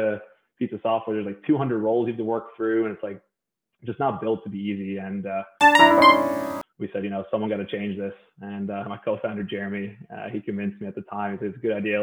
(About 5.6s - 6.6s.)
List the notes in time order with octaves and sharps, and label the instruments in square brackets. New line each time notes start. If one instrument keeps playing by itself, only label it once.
[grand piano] D4 [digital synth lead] A5
[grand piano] D4 E4 [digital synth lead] A#5
[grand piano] E4
[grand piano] C#4 D#4 [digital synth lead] C6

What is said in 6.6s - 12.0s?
we said, you know, someone got to change this. And uh, my co-founder Jeremy, uh, he convinced me at the time. He said it's a good idea.